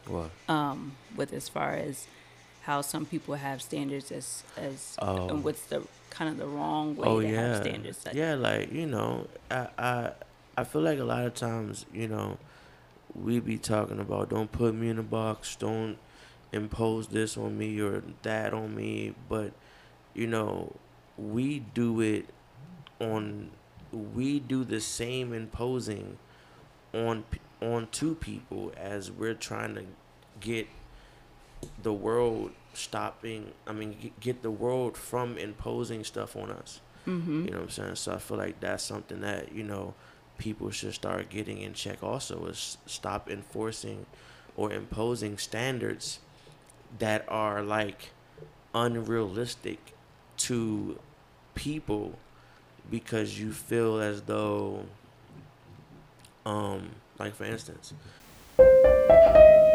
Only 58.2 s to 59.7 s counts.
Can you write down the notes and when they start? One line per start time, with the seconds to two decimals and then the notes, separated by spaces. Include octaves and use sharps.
58.59 C5
58.84 D5
59.10 E5
59.26 E5
59.35 D#5